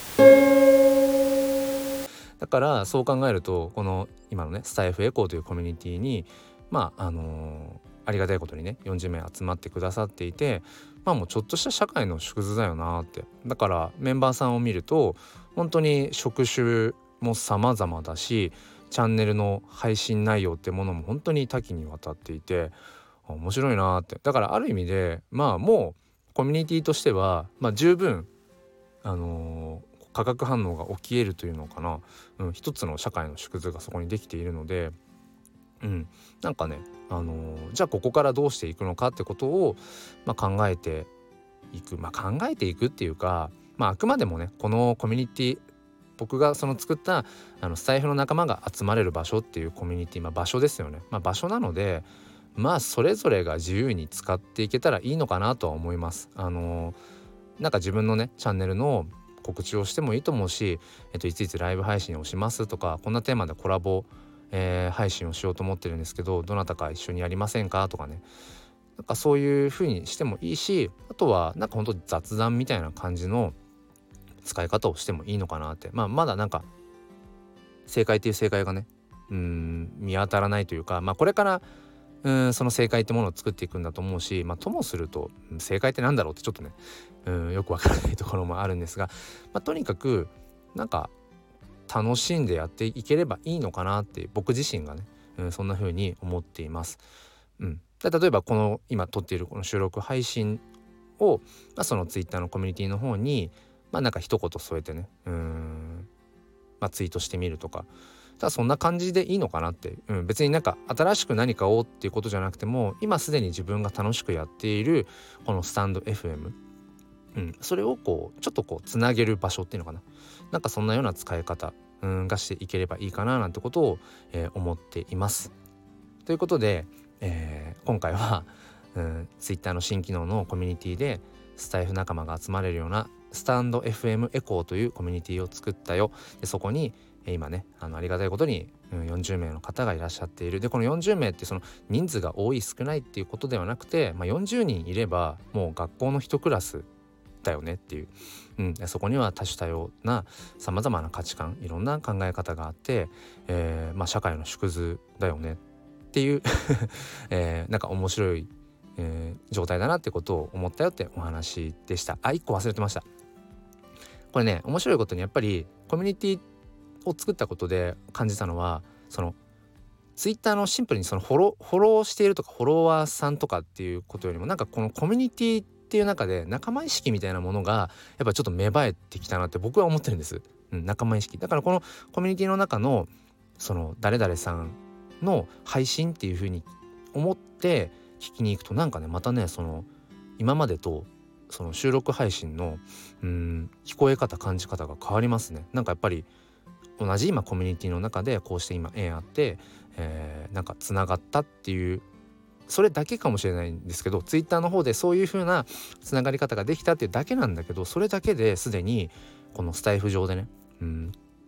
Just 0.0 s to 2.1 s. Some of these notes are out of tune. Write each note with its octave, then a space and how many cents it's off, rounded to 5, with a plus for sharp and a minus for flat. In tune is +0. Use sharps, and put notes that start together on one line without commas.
C#4 +0 C5 +45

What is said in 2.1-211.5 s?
だからそう考えるとこの今のねスタイフエコーというコミュニティに まああのーありがたいことにね40名集まってくださっていて まあもうちょっとした社会の縮図だよなって。だからメンバーさんを見ると本当に職種も様々だしチャンネルの配信内容ってものも本当に多岐にわたっていて面白いなって。だからある意味でまあもうコミュニティとしては、まあ、十分あのー、化学反応が起きえるというのかな、うん、一つの社会の縮図がそこにできているのでうん、なんかね、あのー、じゃあここからどうしていくのかってことを、まあ、考えていく、まあ、考えていくっていうか、まあ、あくまでもねこのコミュニティ僕がその作ったあのスタイフの仲間が集まれる場所っていうコミュニティ、まあ、場所ですよね、まあ、場所なのでまあそれぞれが自由に使っていけたらいいのかなとは思います。あのー、なんか自分のねチャンネルの告知をしてもいいと思うし、えっと、いついつライブ配信をしますとかこんなテーマでコラボえー、配信をしようと思ってるんですけどどなたか一緒にやりませんか？とかね。なんかそういう風にしてもいいしあとはなんかほんと雑談みたいな感じの使い方をしてもいいのかなって。まあまだなんか正解っていう正解がねうん見当たらないというかまあこれからうんその正解ってものを作っていくんだと思うしまあともすると正解って何だろうってちょっとねうんよくわからないところもあるんですが、まあ、とにかくなんか楽しんでやっていければいいのかなって僕自身がね、うん、そんな風に思っています。うん、例えばこの今撮っているこの収録配信を、まあ、そのツイッターのコミュニティの方にまあなんか一言添えてねうん、まあ、ツイートしてみるとか。ただそんな感じでいいのかなって、うん、別になんか新しく何かをっていうことじゃなくても今すでに自分が楽しくやっている このスタンド FM うん、それをこうちょっとこうつなげる場所っていうのかな。なんかそんなような使い方、うん、がしていければいいかななんてことを、えー、思っています。ということで、えー、今回は、うん、Twitter の新機能のコミュニティで スタイフ仲間が集まれるようなスタンド FM エコーというコミュニティを作ったよ でそこに 今ねあのありがたいことに40名の方がいらっしゃっているでこの40名ってその人数が多い少ないっていうことではなくて、まあ、40人いればもう学校の1クラス だよねっていう、うん、そこには多種多様なさまざまな価値観いろんな考え方があって、えーまあ、社会の縮図だよねっていうえー、なんか面白い、えー、状態だなってことを思ったよってお話でした。あ一個忘れてました。これね面白いことにやっぱりコミュニティを作ったことで感じたのはそのツイッターのシンプルにそのフォローフォローしているとかフォロワーさんとかっていうことよりもなんかこのコミュニティっていう中で仲間意識みたいなものがやっぱちょっと芽生えてきたなって僕は思ってるんです。うん、仲間意識だからこのコミュニティの中のその誰々さんの配信っていう風に思って聞きに行くとなんかねまたねその今までとその収録配信のうん聞こえ方感じ方が変わりますね。なんかやっぱり同じ今コミュニティの中でこうして今縁あって、えー、なんかつながったっていうそれだけかもしれないんですけどツイッターの方でそういう風なつながり方ができたっていうだけなんだけどそれだけですでにこのスタイフ上でね、うん、